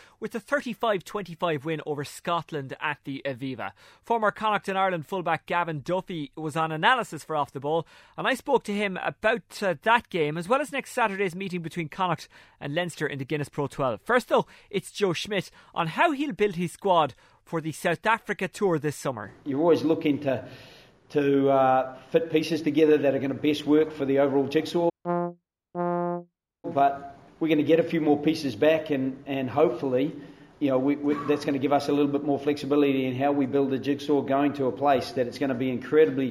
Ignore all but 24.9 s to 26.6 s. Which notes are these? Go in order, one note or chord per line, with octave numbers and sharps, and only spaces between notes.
F3
F3